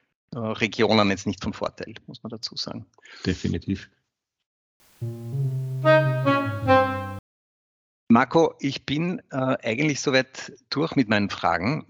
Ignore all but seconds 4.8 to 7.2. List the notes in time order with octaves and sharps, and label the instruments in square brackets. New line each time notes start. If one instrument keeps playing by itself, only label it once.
[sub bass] A#2
C#3
C3
[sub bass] C#3 [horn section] D#4
[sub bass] C3
[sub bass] A#2 [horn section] C#4
[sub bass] G#2
G#2
[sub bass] G2 [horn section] C4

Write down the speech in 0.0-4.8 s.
äh, Regionen jetzt nicht vom Vorteil, muss man dazu sagen. Definitiv.